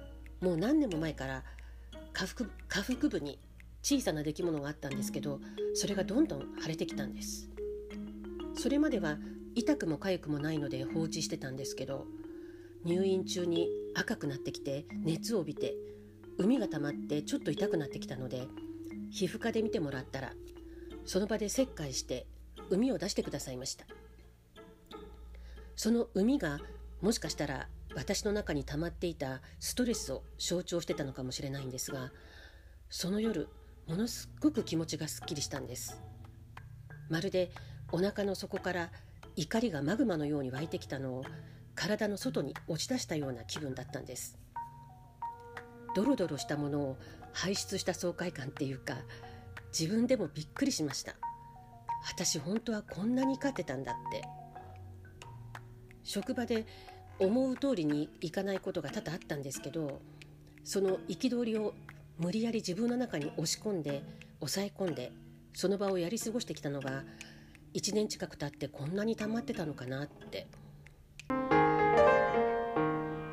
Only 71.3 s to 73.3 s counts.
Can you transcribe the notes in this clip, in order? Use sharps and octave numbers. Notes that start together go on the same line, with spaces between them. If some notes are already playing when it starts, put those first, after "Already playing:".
Already playing: D3 C4
D#3 G#4
G#4
A#3 D5
C5
A#3
D#3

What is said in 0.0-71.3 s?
もう何年も前から下腹下腹部に小さな出来物があったんですけどそれがどんどん腫れてきたんです。それまでは痛くも痒くもないので放置してたんですけど入院中に赤くなってきて熱を帯びて膿が溜まってちょっと痛くなってきたので皮膚科で見てもらったらその場で切開して膿を出してくださいました。その膿がもしかしたら私の中に溜まっていたストレスを象徴してたのかもしれないんですがその夜ものすごく気持ちがすっきりしたんです。まるでお腹の底から怒りがマグマのように湧いてきたのを体の外に落ち出したような気分だったんです。ドロドロしたものを排出した爽快感っていうか自分でもびっくりしました。私本当はこんなに勝ってたんだって。職場で思う通りにいかないことが多々あったんですけどその憤りを無理やり自分の中に押し込んで抑え込んでその場をやり過ごしてきたのが 1年近く経ってこんなに溜まってたのかなって。